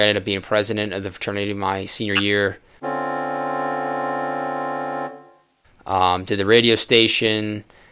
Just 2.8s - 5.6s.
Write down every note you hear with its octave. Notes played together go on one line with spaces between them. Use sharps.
D3 C4 C#4 F4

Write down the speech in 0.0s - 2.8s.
Ended up being president of the fraternity my senior year.